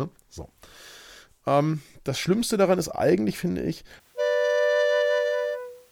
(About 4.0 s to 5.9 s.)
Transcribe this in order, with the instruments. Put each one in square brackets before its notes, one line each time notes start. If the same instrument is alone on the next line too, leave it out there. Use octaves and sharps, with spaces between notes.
[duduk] B4 [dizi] D5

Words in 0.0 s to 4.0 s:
Ne? So. Ähm, das Schlimmste daran ist eigentlich, finde ich,